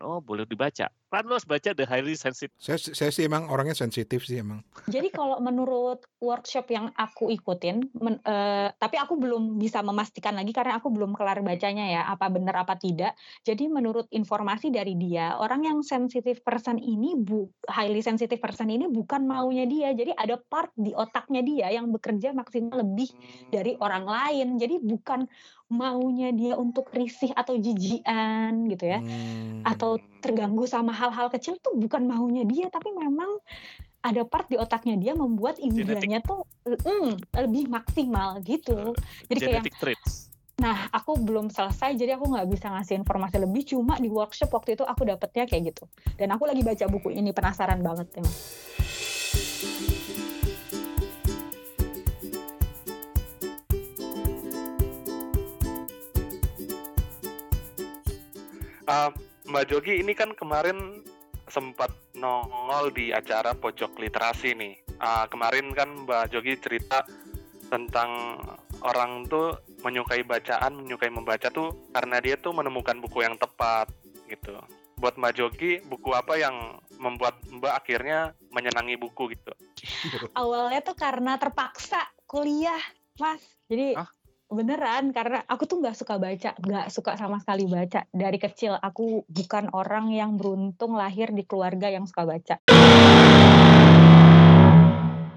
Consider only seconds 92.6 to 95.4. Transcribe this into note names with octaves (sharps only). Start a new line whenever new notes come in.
E3 A#3 A#4 B4